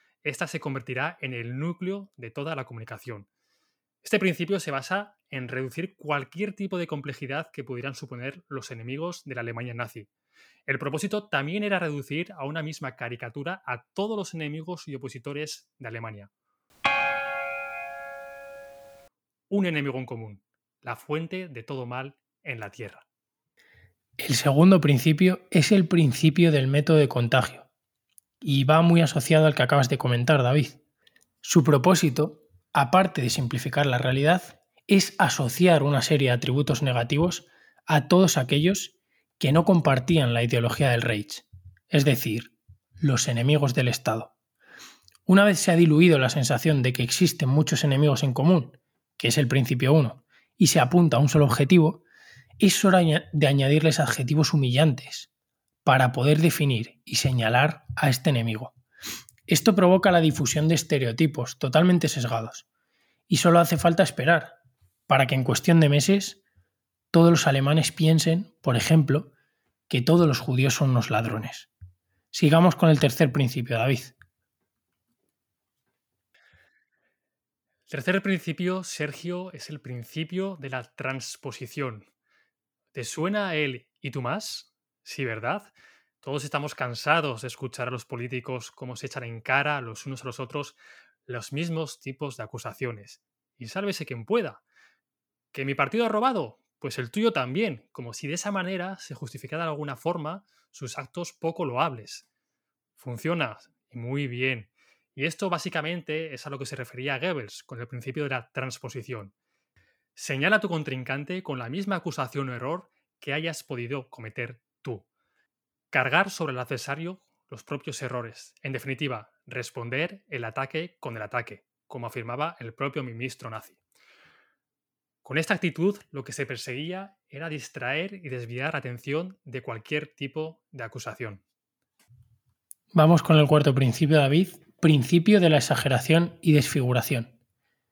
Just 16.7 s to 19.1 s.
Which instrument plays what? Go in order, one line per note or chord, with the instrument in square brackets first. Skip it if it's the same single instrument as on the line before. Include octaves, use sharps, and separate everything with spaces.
[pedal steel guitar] C#5 F5 G5 G#5 C#6